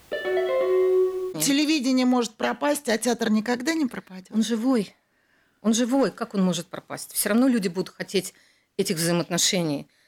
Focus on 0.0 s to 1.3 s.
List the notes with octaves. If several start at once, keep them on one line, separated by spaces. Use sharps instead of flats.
D5
F#4
E5
C5
F#4